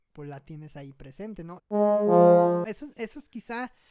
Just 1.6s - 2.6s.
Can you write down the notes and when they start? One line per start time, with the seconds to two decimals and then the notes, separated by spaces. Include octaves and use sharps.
1.72 G#3
2.08 F3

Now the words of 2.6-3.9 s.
Eso, eso es quizá